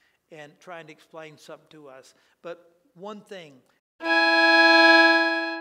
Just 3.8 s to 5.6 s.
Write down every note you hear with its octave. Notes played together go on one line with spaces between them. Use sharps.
E4 G#5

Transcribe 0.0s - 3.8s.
and trying to explain something to us. But one thing